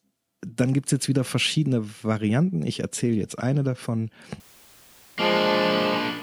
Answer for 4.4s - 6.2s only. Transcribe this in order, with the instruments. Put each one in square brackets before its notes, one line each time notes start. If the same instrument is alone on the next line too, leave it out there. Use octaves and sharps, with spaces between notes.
[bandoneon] F3 G#3 [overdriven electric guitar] A#3 D4